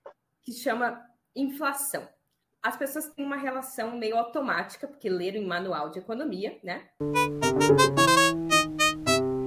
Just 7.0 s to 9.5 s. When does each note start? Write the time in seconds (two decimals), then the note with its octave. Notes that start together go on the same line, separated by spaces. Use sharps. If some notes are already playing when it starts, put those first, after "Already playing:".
Already playing: D3
7.15 B4
7.42 C3 A#4
7.56 D3 A#4
7.69 C#3
7.78 C5
7.84 C#3
7.97 E3 C#5
8.07 C5
8.17 C#5
8.51 D#3 D#5
8.80 D#5
9.07 C3 E5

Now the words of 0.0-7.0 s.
que chama inflação. As pessoas têm uma relação meio automática, porque leram em manual de economia, né?